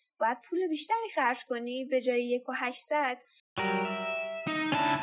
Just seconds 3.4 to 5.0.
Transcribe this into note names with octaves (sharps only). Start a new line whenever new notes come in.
F#3 G3 A#4
E5
D#4
C#2 C#4 D4 E4 A5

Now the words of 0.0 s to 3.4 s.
باید پول بیشتری خرج کنی. به جای یک و هشتصد